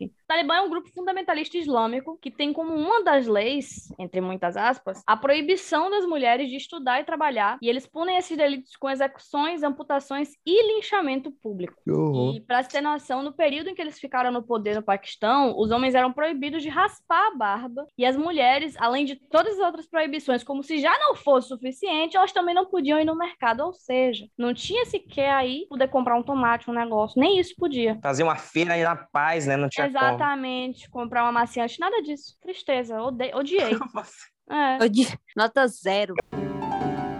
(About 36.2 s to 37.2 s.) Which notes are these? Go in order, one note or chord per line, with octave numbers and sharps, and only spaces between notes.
D2 C#3 G3
A5
G5
D2 C#3 G3 F#5
F#5